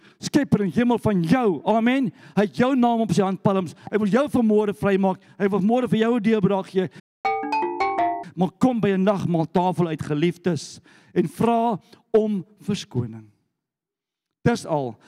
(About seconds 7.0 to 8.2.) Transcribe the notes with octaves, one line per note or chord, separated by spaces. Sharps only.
A4 G5
D4
A5
F4
G4 G5
E4 F5